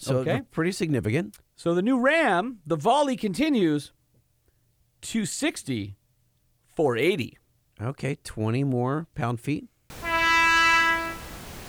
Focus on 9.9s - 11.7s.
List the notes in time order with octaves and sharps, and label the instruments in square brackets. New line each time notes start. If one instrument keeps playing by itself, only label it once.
[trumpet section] E4